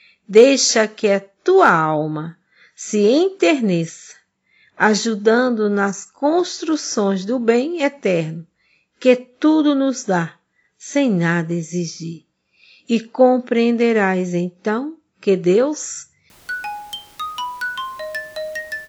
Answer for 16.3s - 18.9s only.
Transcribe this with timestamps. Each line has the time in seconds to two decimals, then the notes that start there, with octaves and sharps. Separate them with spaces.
16.49 F#6
16.64 G#5
16.93 G7
17.20 D#6
17.38 B5
17.61 F#6
17.78 C6
17.99 D#5
18.15 A6
18.36 D#5
18.55 A#6
18.72 A6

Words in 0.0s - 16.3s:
Deixa que a tua alma se enterneça, ajudando nas construções do bem eterno, que tudo nos dá, sem nada exigir. E compreenderás então que Deus